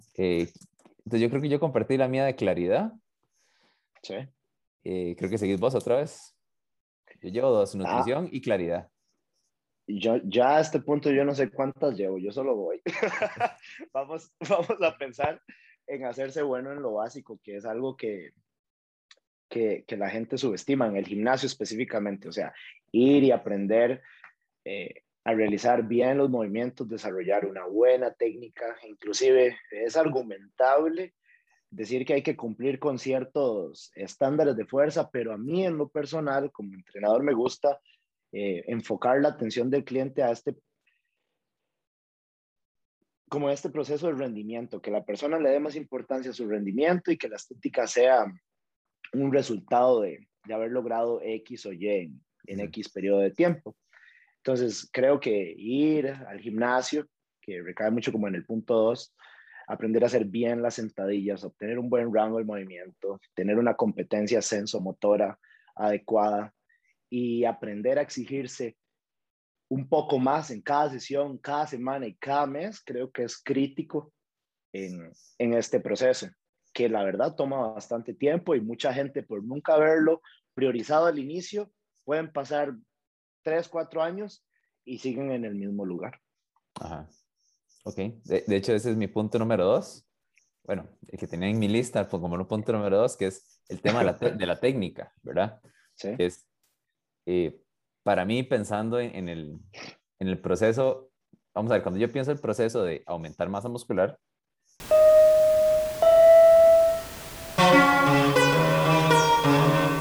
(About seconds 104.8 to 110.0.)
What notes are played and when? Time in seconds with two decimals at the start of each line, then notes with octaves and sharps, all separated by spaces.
104.91 D#5
106.02 E5
107.58 F3
107.72 C#4
108.06 C#3
108.36 B4
108.52 D#2
108.85 D#3
109.10 A#4
109.44 C#3
109.59 D#2